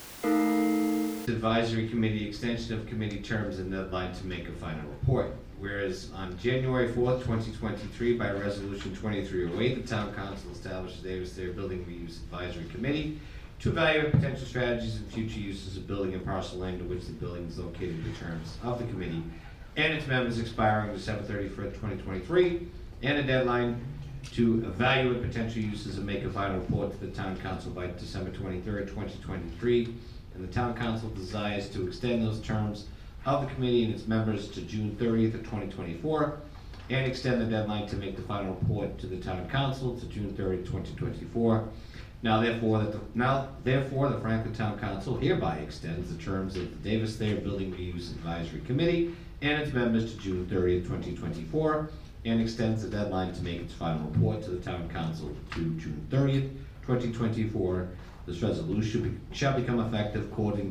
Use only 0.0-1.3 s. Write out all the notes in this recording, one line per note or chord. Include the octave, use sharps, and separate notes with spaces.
A3 D#4 A4 A#4 F5 C7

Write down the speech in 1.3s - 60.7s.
Advisory Committee extension of committee terms and deadline to make a final report. Whereas on January fourth, twenty twenty-three, by Resolution twenty-three oh eight, the Town Council established the Davis Thayer Building Reuse Advisory Committee to evaluate potential strategies and future uses of building and parcel land to which the building is located in the terms of the committee and its members expiring December thirty-first, twenty twenty-three, and a deadline to evaluate potential uses and make a final report to the town council by December twenty-third, twenty twenty-three. And the town council desires to extend those terms of the committee and its members to June thirtieth of twenty twenty-four, and extend the deadline to make the final report to the town council to June 30, 2024. Now therefore, that the, now therefore, the Franklin Town Council hereby extends the terms of the Davis Thayer Building Reuse Advisory Committee and its members to June thirtieth, twenty twenty-four, and extends the deadline to make its final report to the town council to June thirtieth, twenty twenty-four. This resolution be- shall become effective according